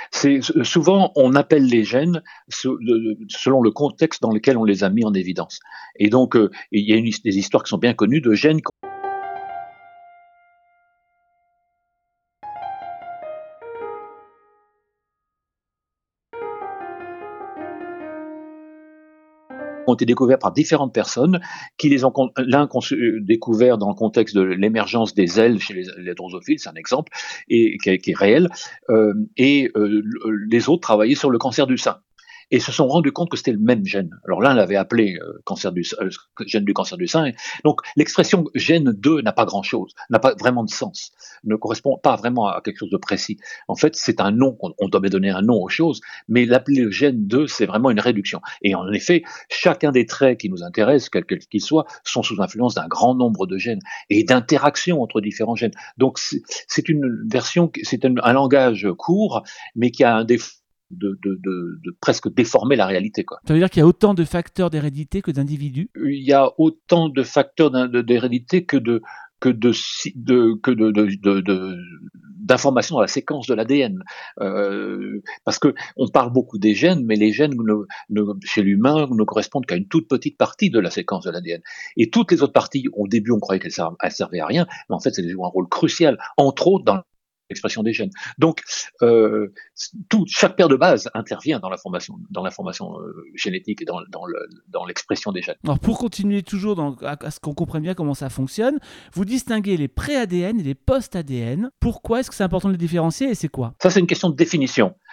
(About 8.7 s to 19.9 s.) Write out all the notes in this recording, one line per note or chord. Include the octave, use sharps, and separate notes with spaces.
G4
G4
F5
G5
F5
G#5
F5
G5
F5
F5
D#5
A#4
A#4
G#4
A#4
G#4
G4
F4
F4
G#4
G4
D#4
F4
F4
D#4
C4
D4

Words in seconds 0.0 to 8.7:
C'est Souvent, on appelle les gènes selon le contexte dans lequel on les a mis en évidence. Et donc, euh, il y a des histoires qui sont bien connues de gènes qui